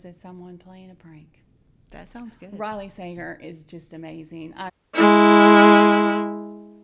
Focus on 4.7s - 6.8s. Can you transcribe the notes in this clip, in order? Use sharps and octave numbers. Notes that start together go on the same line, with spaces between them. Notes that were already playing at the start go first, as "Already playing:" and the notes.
G#3 E4